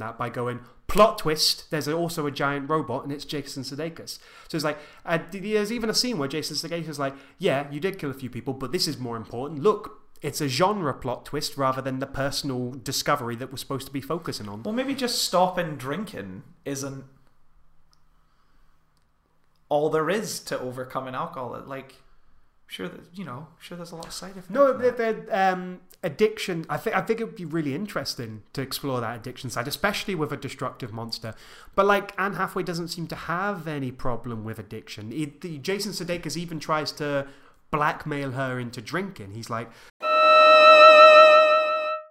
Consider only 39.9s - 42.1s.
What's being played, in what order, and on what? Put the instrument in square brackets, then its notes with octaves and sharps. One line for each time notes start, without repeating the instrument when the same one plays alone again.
[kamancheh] D#5 E6